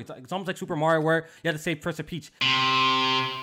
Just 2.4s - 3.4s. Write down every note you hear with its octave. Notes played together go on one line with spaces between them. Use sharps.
C3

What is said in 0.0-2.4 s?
It's, it's, almost like Super Mario, where you have to save Princess Peach.